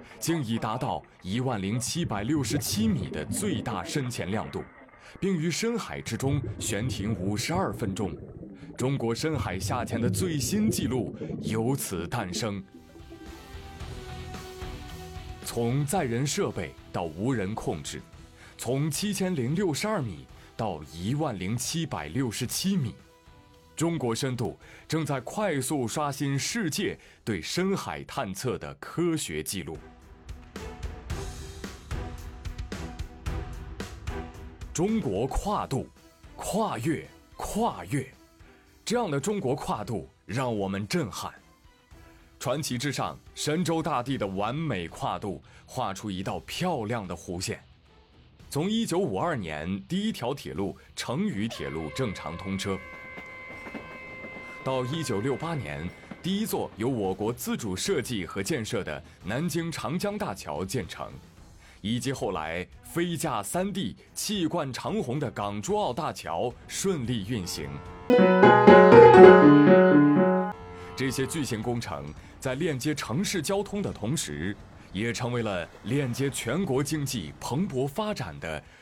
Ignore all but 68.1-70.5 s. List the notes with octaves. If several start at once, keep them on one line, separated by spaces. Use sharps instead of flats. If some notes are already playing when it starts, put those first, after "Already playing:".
Already playing: B3 B4
F#3
B2 G#3 G#4
F#3 G#3 G#4
B2 A#4
G#4
F#3 F#4
G#3 G#4
D3
F#3
D3
F#3